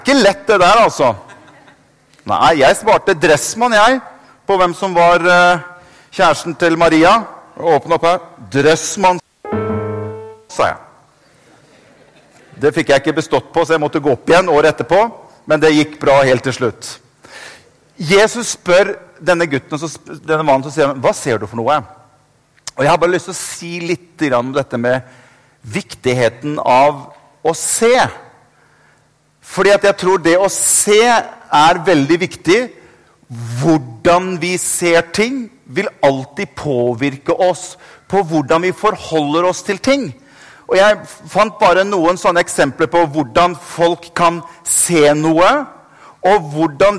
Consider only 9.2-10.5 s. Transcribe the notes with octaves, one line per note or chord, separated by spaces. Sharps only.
G#4
G#2 A3 A4
G#2